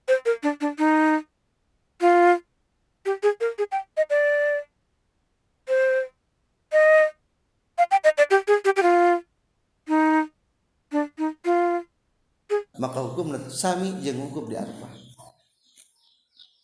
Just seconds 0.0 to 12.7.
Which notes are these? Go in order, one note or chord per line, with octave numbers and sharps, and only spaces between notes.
C5
A#4
D4
D4
D#4
F4
G4
G#4
A#4
G#4
G5
D#5
D5
C5
D#5
F5
G5
D#5
D5
G4
G#4
G4
G4
F4
D#4
D4
D#4
F4
G#4